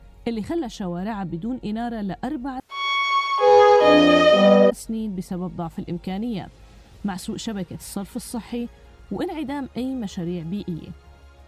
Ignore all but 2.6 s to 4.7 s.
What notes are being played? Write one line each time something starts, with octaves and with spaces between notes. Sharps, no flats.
C#6
G#4 B4
F2 D4 D#5
G3 B3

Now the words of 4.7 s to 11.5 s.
سنين بسبب ضعف الإمكانيات مع سوء شبكة الصرف الصحي وانعدام أي مشاريع بيئية.